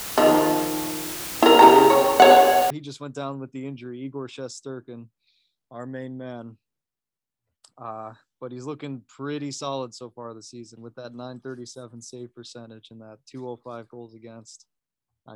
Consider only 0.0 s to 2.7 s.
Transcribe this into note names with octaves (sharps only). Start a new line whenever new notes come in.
D#3 F3
E4 A#4
C#3 G4 A#5
C#5
C#5 F#5